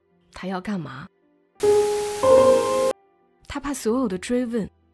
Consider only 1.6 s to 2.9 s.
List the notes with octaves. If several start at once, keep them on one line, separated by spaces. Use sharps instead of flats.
G#4
C5
A#4
C5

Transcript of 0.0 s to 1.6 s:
他要干嘛，